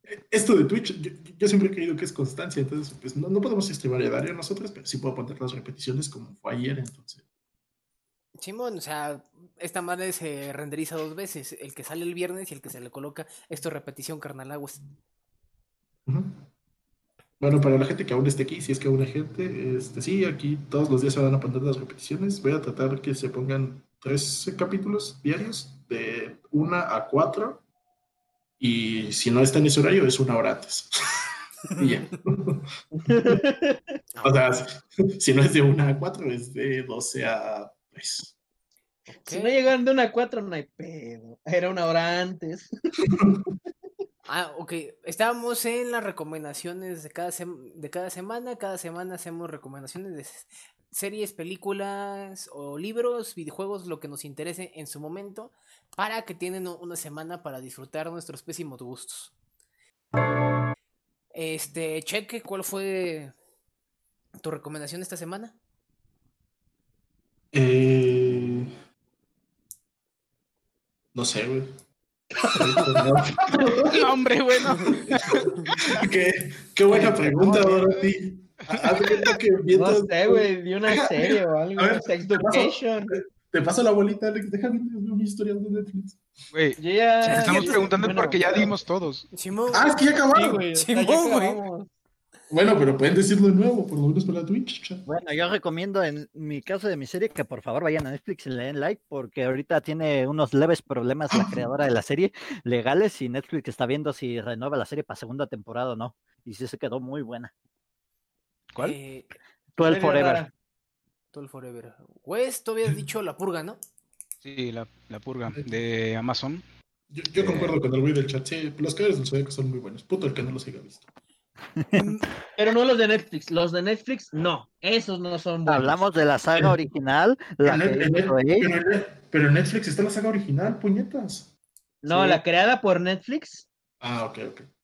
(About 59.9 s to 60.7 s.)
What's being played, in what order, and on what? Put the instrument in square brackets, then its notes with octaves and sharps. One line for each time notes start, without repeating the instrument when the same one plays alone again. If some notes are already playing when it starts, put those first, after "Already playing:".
[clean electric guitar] B1 C5 [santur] A3 C#5 [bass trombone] D4